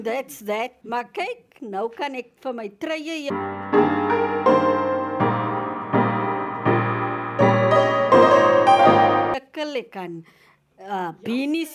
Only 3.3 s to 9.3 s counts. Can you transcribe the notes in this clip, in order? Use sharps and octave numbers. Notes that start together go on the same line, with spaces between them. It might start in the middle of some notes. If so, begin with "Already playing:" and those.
Already playing: G2 G3 A#3
G2 D#3 A#3 G#4
A#4
G2 D#3 A#3 C5
A#1 G#2 G3 A#3
A#1 G#2 G3 A#3
A#1 A#2 G3
A#1 A#2 G3 C#5
D#5
C#5
G#1 G#2 F3 A#3 C5
D#5
C#5
G5
F5
G#1 G#2 F3 A#3 D#5